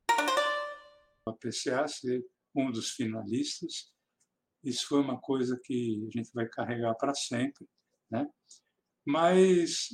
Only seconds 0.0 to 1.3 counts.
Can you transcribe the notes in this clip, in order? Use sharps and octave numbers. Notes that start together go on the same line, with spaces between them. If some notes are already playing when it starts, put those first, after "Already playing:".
A#4
D4
C5
D5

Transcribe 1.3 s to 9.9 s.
APCA, ser um dos finalistas. Isso foi uma coisa que a gente vai carregar para sempre. Né? Mas,